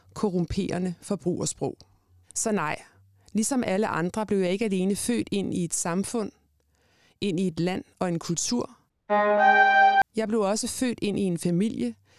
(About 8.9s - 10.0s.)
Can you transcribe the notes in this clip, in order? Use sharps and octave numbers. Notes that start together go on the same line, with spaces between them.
G#3
G5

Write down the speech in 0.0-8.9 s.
korrumperende forbrugersprog. Så nej, ligesom alle andre blev jeg ikke alene født ind i et samfund, ind i et land og en kultur.